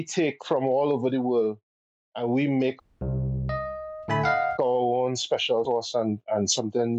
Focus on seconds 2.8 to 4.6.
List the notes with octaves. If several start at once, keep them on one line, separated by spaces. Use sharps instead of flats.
C2
D#5
A2 D3 A3 G#5 B5
D#5 F5 F#5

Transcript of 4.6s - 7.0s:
our own special sauce and, and something